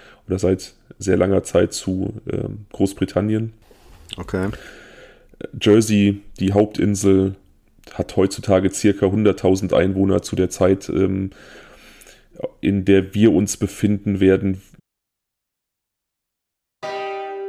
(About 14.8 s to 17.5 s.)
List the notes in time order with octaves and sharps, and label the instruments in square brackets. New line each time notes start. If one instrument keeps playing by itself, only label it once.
[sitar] G3 [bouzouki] D#4 G4 B4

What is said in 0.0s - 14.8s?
oder seit sehr langer Zeit zu äh, Großbritannien. Okay. Jersey, die Hauptinsel, hat heutzutage circa 100.000 Einwohner. Zu der Zeit, ähm, in der wir uns befinden werden,